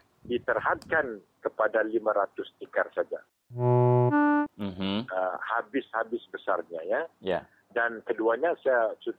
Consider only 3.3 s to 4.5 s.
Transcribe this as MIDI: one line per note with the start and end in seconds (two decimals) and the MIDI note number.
3.53 4.07 47
4.11 4.42 62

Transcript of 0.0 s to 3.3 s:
diterhadkan kepada 500 tikar saja.